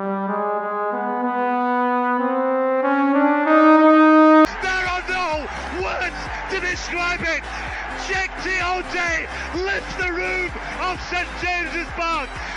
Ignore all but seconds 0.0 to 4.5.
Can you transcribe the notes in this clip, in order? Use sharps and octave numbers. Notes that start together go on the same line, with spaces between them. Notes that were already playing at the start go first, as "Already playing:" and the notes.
Already playing: G3
G#3
G#3
B3
B3
C4
C#4
D4
D#4
D#4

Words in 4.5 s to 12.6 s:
There are no words to describe it! Check Tiote lifts the roof of St James's Park